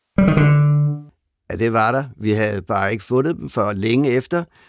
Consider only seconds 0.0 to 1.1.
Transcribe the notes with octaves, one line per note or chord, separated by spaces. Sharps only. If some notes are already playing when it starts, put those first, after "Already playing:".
G3
D#3
D3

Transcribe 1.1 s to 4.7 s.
at det var der. Vi havde bare ikke fundet dem før længe efter,